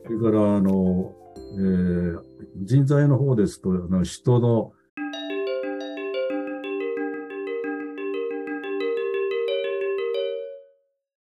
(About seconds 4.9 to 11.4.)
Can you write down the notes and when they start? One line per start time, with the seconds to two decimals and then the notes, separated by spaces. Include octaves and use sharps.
4.97 D4
5.13 E5
5.30 G4
5.47 C5
5.63 D4
5.81 E5
5.97 G4
6.14 C5
6.30 D4
6.47 D4
6.64 G4
6.80 A#4
6.97 D4
7.14 D4
7.30 G4
7.47 A#4
7.64 D4
7.80 D4
7.98 G4
8.14 A#4
8.31 D4
8.47 D4
8.64 G4
8.81 A#4
8.97 G4
9.14 G4
9.31 A#4
9.48 C#5
9.64 G4
9.81 G4
9.98 A#4
10.14 C#5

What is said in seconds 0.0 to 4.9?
それから、あの、えー人材の方ですと、あの人の、